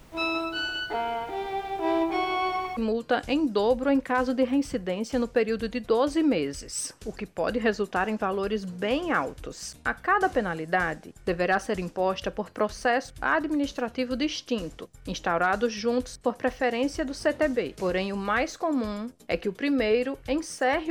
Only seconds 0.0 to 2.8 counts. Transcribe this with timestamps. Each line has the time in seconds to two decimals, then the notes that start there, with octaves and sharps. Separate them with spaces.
0.13 E4 E6
0.53 F#6
0.90 A#3
1.31 G4
1.81 E4 G4
2.12 F#4 C#6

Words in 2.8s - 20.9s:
multa em dobro em caso de reincidência no período de 12 meses, o que pode resultar em valores bem altos. A cada penalidade deverá ser imposta por processo administrativo distinto, instaurados juntos por preferência do CTB. Por porém o mais comum é que o primeiro encerre